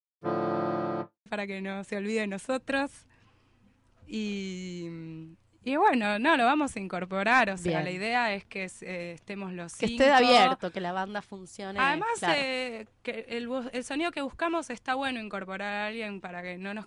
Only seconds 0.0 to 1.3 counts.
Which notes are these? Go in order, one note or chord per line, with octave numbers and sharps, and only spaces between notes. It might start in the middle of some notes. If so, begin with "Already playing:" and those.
A2 D3 F3